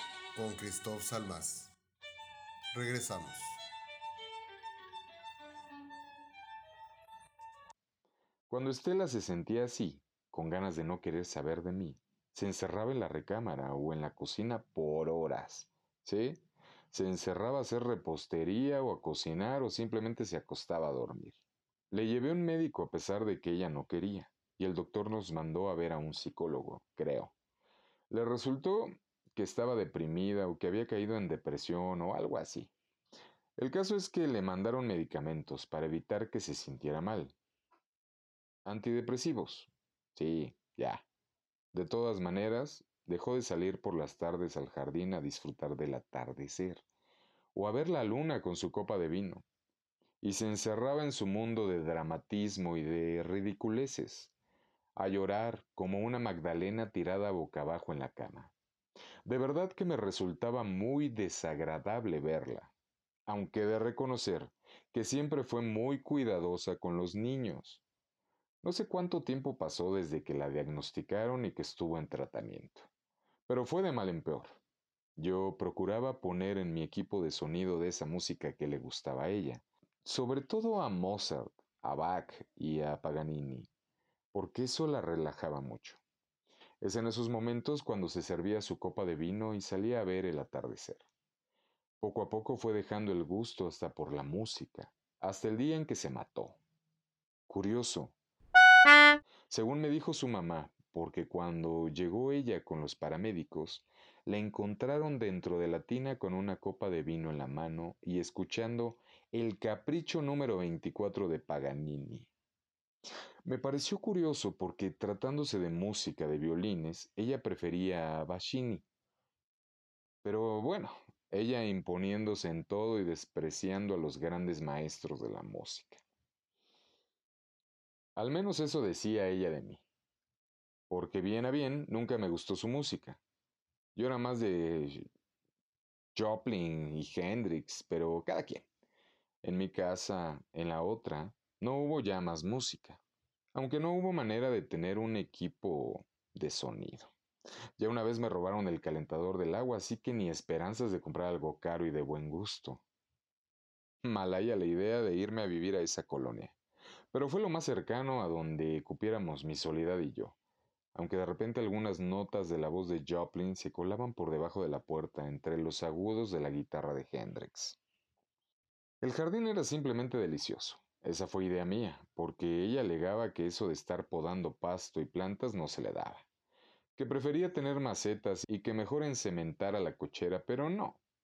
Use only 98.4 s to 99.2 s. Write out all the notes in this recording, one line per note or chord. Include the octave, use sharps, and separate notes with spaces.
F#5
D4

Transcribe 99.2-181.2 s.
según me dijo su mamá, porque cuando llegó ella con los paramédicos, la encontraron dentro de la tina con una copa de vino en la mano y escuchando el capricho número 24 de Paganini. Me pareció curioso porque tratándose de música de violines, ella prefería a Bacchini. Pero bueno, ella imponiéndose en todo y despreciando a los grandes maestros de la música. Al menos eso decía ella de mí. Porque bien a bien nunca me gustó su música. Yo era más de Joplin y Hendrix, pero cada quien. En mi casa, en la otra, no hubo ya más música, aunque no hubo manera de tener un equipo de sonido. Ya una vez me robaron el calentador del agua, así que ni esperanzas de comprar algo caro y de buen gusto. Malaya la idea de irme a vivir a esa colonia pero fue lo más cercano a donde cupiéramos mi soledad y yo, aunque de repente algunas notas de la voz de Joplin se colaban por debajo de la puerta entre los agudos de la guitarra de Hendrix. El jardín era simplemente delicioso. Esa fue idea mía, porque ella alegaba que eso de estar podando pasto y plantas no se le daba, que prefería tener macetas y que mejor encementara la cochera, pero no,